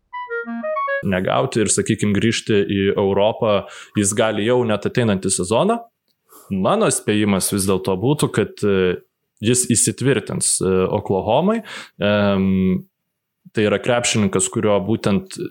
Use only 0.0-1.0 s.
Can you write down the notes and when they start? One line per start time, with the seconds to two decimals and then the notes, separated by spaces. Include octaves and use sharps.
0.14 B5
0.29 A#4
0.46 A#3
0.63 D#5
0.76 C#6
0.88 C#5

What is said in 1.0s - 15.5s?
negauti ir, sakykime, grįžti į Europą jis gali jau net ateinantį sezoną. Mano spėjimas vis dėlto būtų, kad e, jis įsitvirtins Oklahomai. Tai yra krepšininkas, kurio būtent